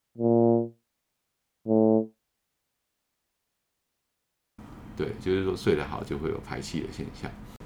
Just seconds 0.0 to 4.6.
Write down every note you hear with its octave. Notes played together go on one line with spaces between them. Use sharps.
A#2
A2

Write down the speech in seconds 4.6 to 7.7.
对，就是说睡得好就会有排气的现象。